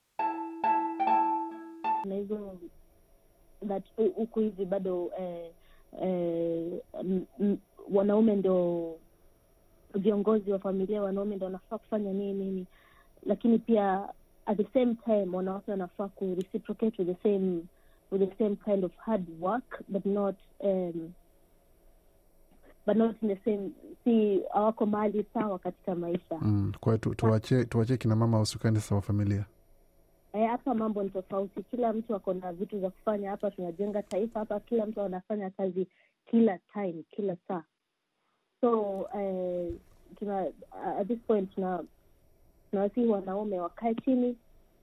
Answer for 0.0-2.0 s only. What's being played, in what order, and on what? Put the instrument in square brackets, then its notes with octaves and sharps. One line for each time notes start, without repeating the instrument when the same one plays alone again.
[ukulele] E4 A5
E4 A5
G5
E4 A5
E4
A5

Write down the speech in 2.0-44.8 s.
na hizo that huku hivi bado eh, eh, m- m- wanaume ndio viongozi wa familia wanaume ndio wanafaa kufanya nini nini. Lakini pia at the same time wanawake wanafaa ku reciprocate with the same with the same kind of hard work but not um, but not in the same si hawako mahali sawa katika maisha. Mm. kwa tu- tuwachie tuwachie kina mama usukani sawa familia. Hapa hapa mambo ni tofauti. Kila mtu ako na vitu za kufanya. Hapa tunajenga taifa hapa kila mtu anafanya kazi kila time kila saa. So eh, tuna at this point tuna tunawasihi wanaume wakae chini